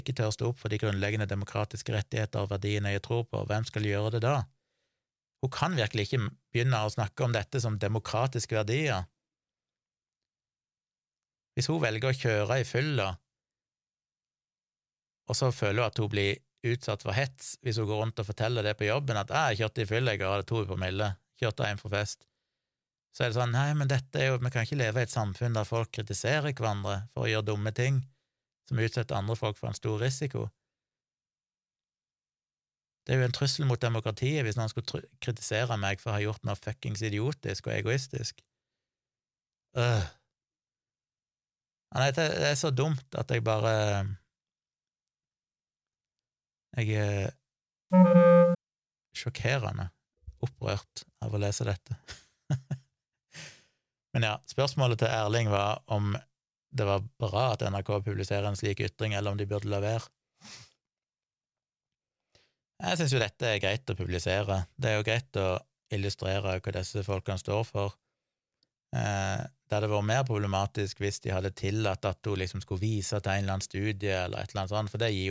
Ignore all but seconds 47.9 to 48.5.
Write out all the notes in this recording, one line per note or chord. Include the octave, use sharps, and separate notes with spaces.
F#3
F3
F3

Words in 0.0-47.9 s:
ikke tør stå opp for de grunnleggende demokratiske rettigheter og verdiene jeg tror på, hvem skal gjøre det da? Hun kan virkelig ikke begynne å snakke om dette som demokratiske verdier. Hvis hun velger å kjøre i fylla, og så føler hun at hun blir utsatt for hets hvis hun går rundt og forteller det på jobben, at 'jeg kjørte i fylla, jeg hadde to promille, kjørte hjem fra fest', så er det sånn 'nei, men dette er jo, vi kan ikke leve i et samfunn der folk kritiserer hverandre for å gjøre dumme ting som utsetter andre folk for en stor risiko'. Det er jo en trussel mot demokratiet hvis noen skulle kritisere meg for å ha gjort noe fuckings idiotisk og egoistisk. Øh. Nei, det er så dumt at jeg bare Jeg er